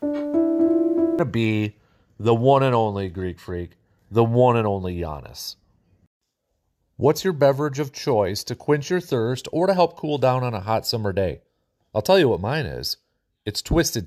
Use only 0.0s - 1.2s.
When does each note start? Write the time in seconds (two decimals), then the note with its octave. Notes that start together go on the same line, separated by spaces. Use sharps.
0.02 D4
0.34 E4
0.59 E4
0.66 F4
0.97 E4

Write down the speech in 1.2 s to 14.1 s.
to be the one and only Greek freak, the one and only Giannis. What's your beverage of choice to quench your thirst or to help cool down on a hot summer day? I'll tell you what mine is. It's twisted